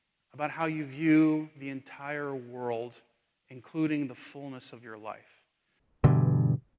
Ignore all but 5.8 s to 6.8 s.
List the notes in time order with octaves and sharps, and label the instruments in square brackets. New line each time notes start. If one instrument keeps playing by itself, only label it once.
[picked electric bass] G2 B2 D3 E3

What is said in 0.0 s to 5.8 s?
about how you view the entire world, including the fullness of your life.